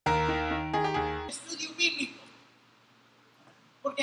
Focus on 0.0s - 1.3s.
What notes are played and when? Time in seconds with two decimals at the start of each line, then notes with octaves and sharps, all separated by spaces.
0.06 D#2 A#4
0.29 D#3
0.51 D#3
0.74 D#3 G#4
0.84 G4
0.94 D#2 G#4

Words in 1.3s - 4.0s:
estudio bíblico. Porque